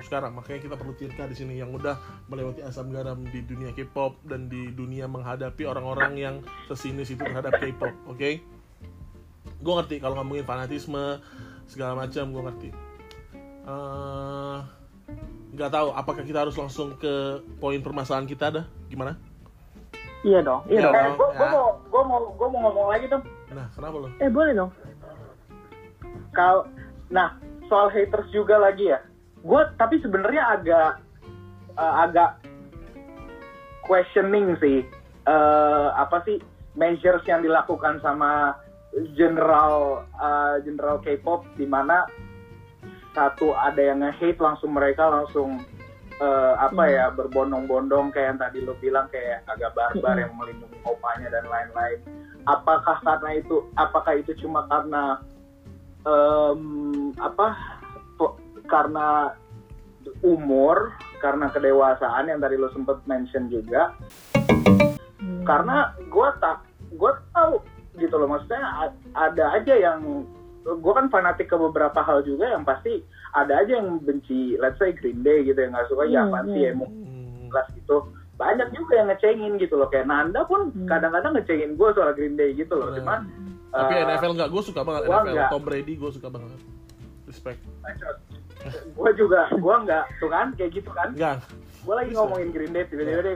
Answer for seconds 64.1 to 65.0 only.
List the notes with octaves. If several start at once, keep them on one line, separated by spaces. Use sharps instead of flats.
C#4
D#2
G2
D4